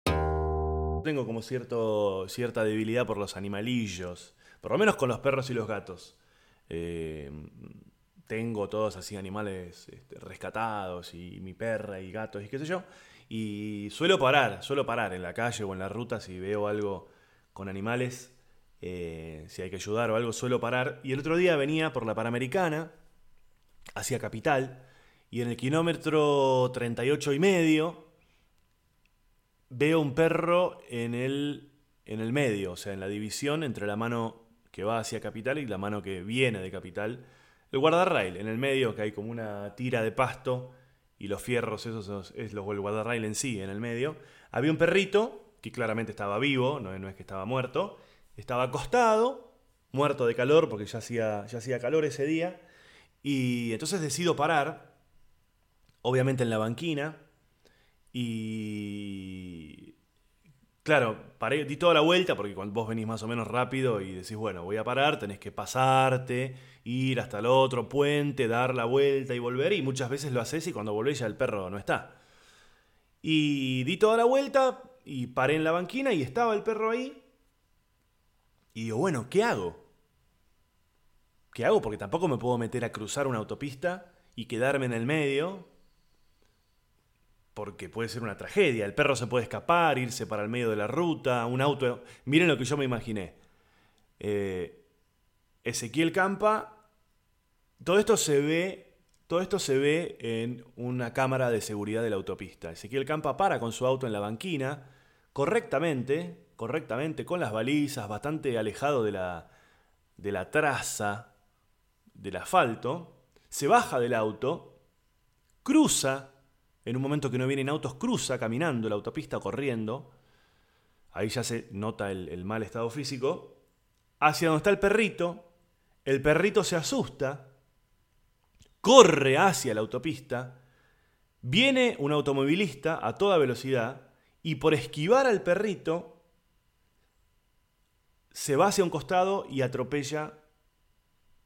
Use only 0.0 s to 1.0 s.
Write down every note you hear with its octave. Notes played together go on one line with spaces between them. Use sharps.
D#2